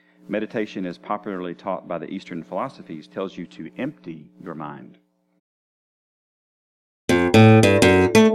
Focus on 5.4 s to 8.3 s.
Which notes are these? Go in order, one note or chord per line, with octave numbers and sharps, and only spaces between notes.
F2
A2
G2
F#2
A3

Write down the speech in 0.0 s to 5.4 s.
Meditation, as popularly taught by the Eastern philosophies, tells you to empty your mind.